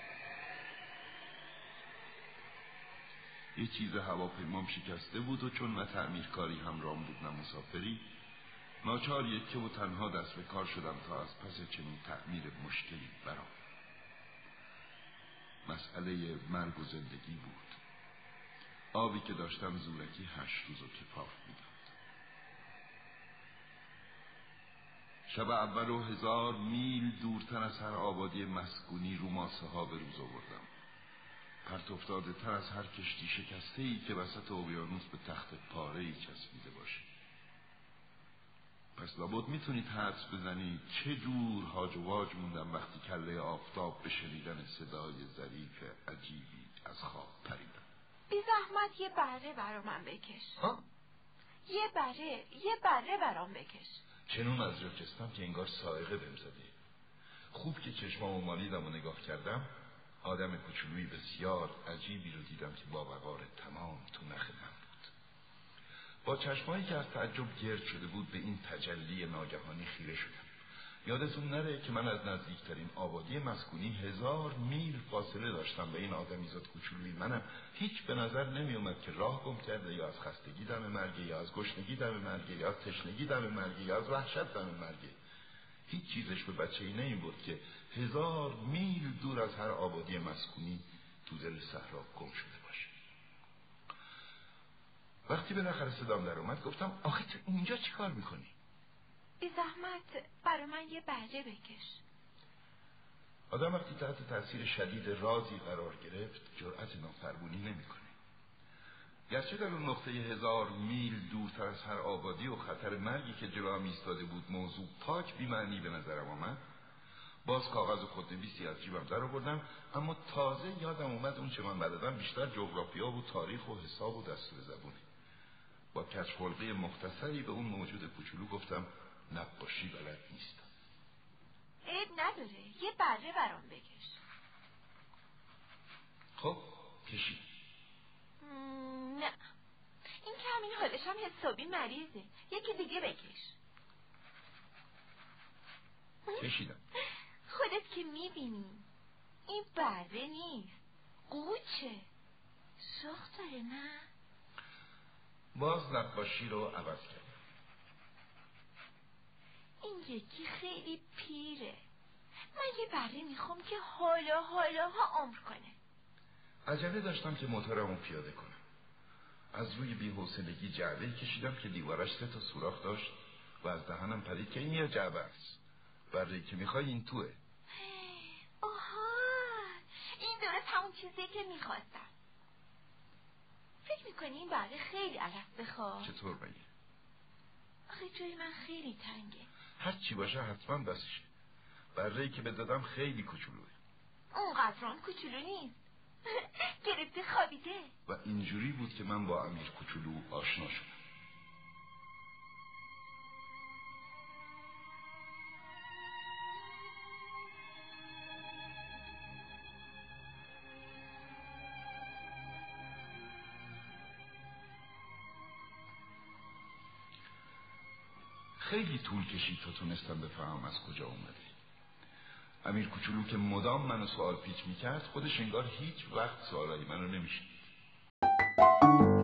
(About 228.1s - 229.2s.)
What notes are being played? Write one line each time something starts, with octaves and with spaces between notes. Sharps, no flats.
G5
B6
E5 F#5 C6
D3 D#4 F#5 C#6
G1